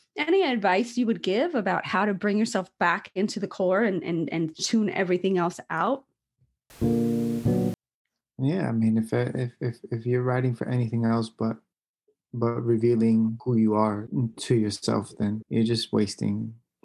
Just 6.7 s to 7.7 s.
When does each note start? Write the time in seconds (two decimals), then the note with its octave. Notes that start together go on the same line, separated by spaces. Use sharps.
6.81 A#2 D3 A#3
7.45 A#2 D3 F#3 B3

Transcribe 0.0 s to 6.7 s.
any advice you would give about how to bring yourself back into the core and and and tune everything else out?